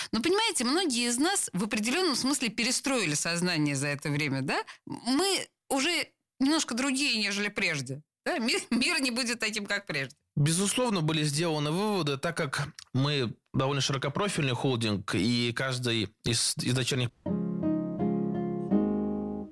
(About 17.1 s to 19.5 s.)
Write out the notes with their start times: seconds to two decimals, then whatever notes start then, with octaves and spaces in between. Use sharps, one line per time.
17.26 C#3 F3 G#3 C#4 D#4
17.63 D#4
17.98 C#3 F3 G#3 C#4 F4
18.34 F4
18.71 D#2 D#3 G#3 C4 D#4 F#4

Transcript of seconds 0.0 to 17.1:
Но, понимаете, многие из нас в определенном смысле перестроили сознание за это время, да? Мы уже немножко другие, нежели прежде. Да? Мир, мир не будет таким, как прежде. Безусловно, были сделаны выводы, так как мы довольно широкопрофильный холдинг, и каждый из, из дочерних